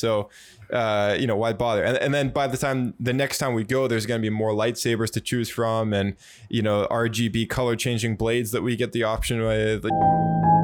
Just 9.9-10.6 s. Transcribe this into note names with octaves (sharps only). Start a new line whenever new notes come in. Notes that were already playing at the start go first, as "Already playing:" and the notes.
Already playing: A1 G#2 G5
G5
G#5